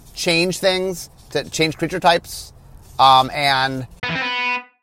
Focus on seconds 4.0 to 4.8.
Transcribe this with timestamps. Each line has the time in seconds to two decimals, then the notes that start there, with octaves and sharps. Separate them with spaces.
4.03 B3
4.09 E3
4.15 C4
4.21 B3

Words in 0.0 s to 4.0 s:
change things to change creature types, um, and